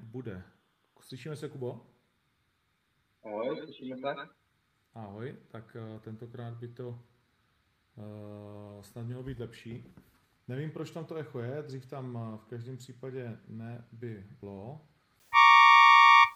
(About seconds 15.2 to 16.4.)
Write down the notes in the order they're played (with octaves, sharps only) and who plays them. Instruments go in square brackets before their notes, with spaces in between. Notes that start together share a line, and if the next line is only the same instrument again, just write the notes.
[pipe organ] A#5 C#6 D6